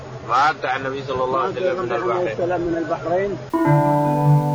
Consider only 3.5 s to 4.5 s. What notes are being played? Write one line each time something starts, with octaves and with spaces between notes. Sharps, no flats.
E4
D3 D4
G3
B3
D3